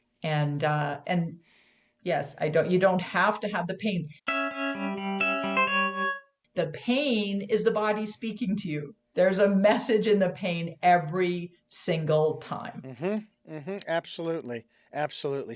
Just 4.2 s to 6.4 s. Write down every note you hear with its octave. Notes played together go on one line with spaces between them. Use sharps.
C#4 E5
C#4
G3
G3
C#4 E5
G3
C5
G3 C#5